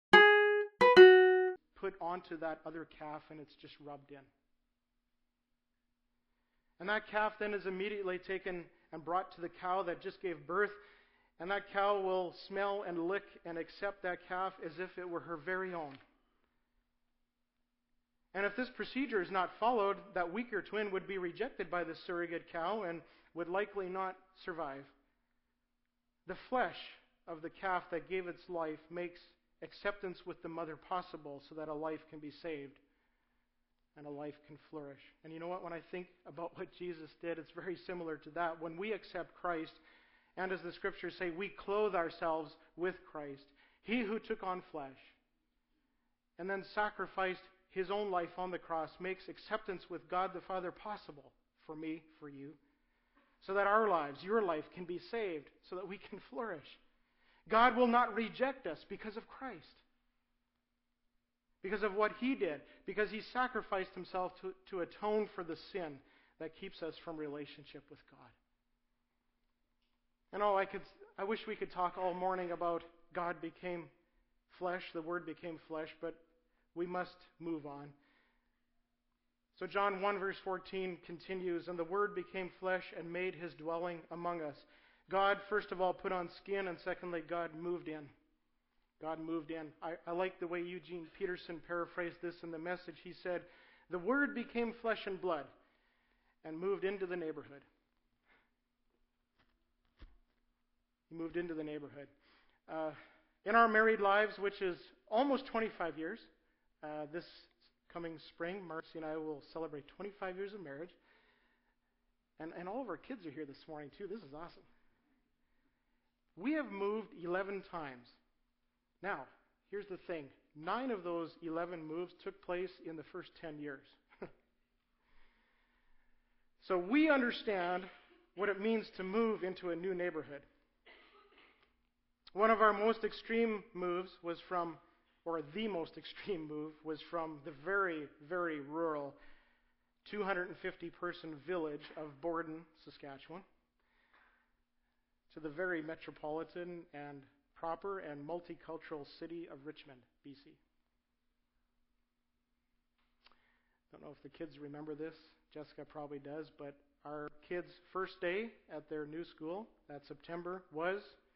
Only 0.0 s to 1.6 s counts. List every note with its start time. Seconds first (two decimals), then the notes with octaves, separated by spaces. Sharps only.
0.13 G#4
0.81 B4
0.96 F#4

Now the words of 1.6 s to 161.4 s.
put onto that other calf and it's just rubbed in. And that calf then is immediately taken and brought to the cow that just gave birth, and that cow will smell and lick and accept that calf as if it were her very own. And if this procedure is not followed, that weaker twin would be rejected by the surrogate cow and would likely not survive. The flesh of the calf that gave its life makes acceptance with the mother possible so that a life can be saved and a life can flourish. And you know what? When I think about what Jesus did, it's very similar to that. When we accept Christ, and as the scriptures say, we clothe ourselves with Christ, He who took on flesh and then sacrificed His own life on the cross makes acceptance with God the Father possible for me, for you so that our lives, your life, can be saved, so that we can flourish. God will not reject us because of Christ, because of what He did, because He sacrificed Himself to, to atone for the sin that keeps us from relationship with God. And oh, I could, I wish we could talk all morning about God became flesh, the Word became flesh, but we must move on. So, John 1, verse 14 continues, And the Word became flesh and made his dwelling among us. God, first of all, put on skin, and secondly, God moved in. God moved in. I, I like the way Eugene Peterson paraphrased this in the message. He said, The Word became flesh and blood and moved into the neighborhood. He moved into the neighborhood. Uh, in our married lives, which is almost 25 years, uh, this coming spring, Marcy and I will celebrate 25 years of marriage. And, and all of our kids are here this morning, too. This is awesome. We have moved 11 times. Now, here's the thing nine of those 11 moves took place in the first 10 years. so we understand what it means to move into a new neighborhood. One of our most extreme moves was from or the most extreme move, was from the very, very rural 250 person village of Borden, Saskatchewan, to the very metropolitan and proper and multicultural city of Richmond, BC. Don't know if the kids remember this. Jessica probably does, but our kids' first day at their new school that September was